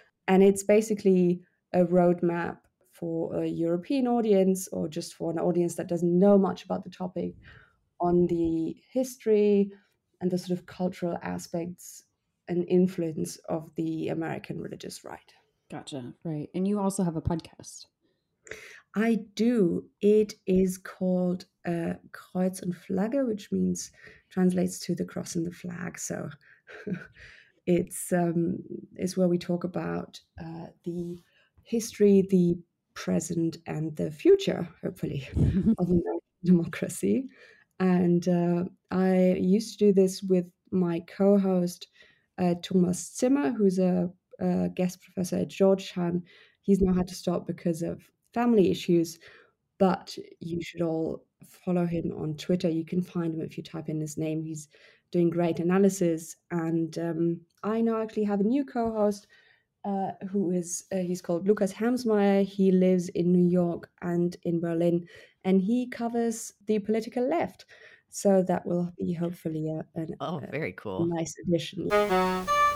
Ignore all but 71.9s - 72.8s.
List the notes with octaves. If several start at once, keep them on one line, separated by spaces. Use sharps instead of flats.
G#3
F#3
D5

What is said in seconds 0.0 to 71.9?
And it's basically a roadmap for a European audience or just for an audience that doesn't know much about the topic on the history and the sort of cultural aspects and influence of the American religious right. Gotcha. Right. And you also have a podcast. I do. It is called uh, Kreuz und Flagge, which means translates to the cross and the flag. So it's um, it's where we talk about uh, the history, the present, and the future, hopefully, of American democracy. And uh, I used to do this with my co-host uh, Thomas Zimmer, who's a, a guest professor at Georgetown. He's now had to stop because of family issues, but you should all follow him on Twitter. You can find him if you type in his name. He's doing great analysis. And um, I now actually have a new co host. Uh, who is uh, he's called Lukas Hermsmeier. He lives in New York and in Berlin, and he covers the political left. So that will be hopefully a, an, oh, very cool, nice addition.